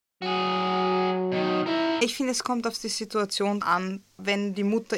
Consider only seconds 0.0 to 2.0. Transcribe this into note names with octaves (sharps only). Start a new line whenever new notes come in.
F#3 F#4 G#4
B2 D#3
E4 A#4 E5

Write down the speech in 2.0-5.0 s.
ich finde, es kommt auf die Situation an. Wenn die Mutter